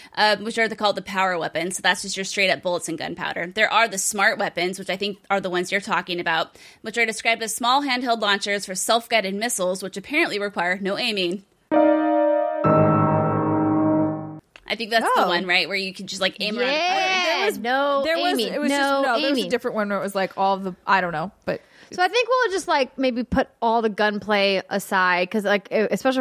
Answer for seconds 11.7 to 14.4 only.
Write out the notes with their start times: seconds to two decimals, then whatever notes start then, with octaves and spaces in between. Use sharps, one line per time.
11.72 D#4 D5 F5
12.64 A1 G#2 D#3 D#4 E6